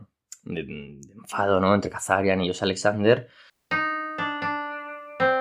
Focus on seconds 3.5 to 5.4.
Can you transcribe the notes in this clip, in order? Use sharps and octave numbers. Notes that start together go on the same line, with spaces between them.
D#4
D4
D4
C4